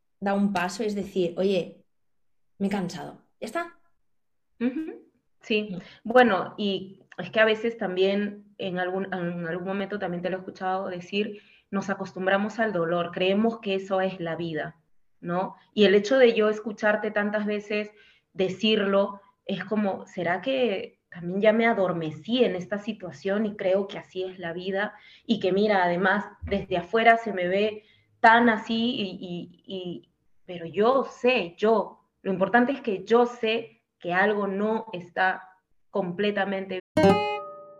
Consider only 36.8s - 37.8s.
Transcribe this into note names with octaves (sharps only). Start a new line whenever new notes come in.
D#4
G3
G#4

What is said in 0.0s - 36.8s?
da un paso es decir, oye, me he cansado, ya está. Sí, bueno, y es que a veces también en algún, en algún momento también te lo he escuchado decir, nos acostumbramos al dolor, creemos que eso es la vida, ¿no? Y el hecho de yo escucharte tantas veces decirlo, es como, ¿será que también ya me adormecí en esta situación y creo que así es la vida? Y que mira, además, desde afuera se me ve tan así, y, pero yo sé, yo, lo importante es que yo sé que algo no está completamente